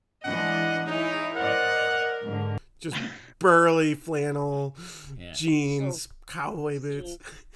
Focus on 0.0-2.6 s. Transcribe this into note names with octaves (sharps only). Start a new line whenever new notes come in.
E3 G#3 D4 D#5 F#5
D#4 E4 G#4 C#5
A#4 C5 D5 D#5 F#5
G#2 D3